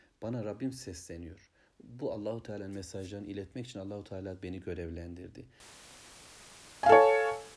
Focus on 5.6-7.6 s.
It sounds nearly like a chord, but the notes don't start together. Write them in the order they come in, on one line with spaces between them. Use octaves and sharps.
G#5 F5 A4 C#5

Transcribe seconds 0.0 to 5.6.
Bana Rabbim sesleniyor. Bu Allahu Teala'nın mesajlarını iletmek için Allahu Teala beni görevlendirdi.